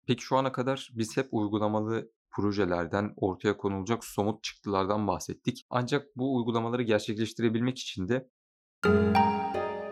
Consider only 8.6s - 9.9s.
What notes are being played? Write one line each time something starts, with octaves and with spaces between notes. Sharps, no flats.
F#2 A2 G#3 G#4 F6
G5 A#5
G#4 D5 D#5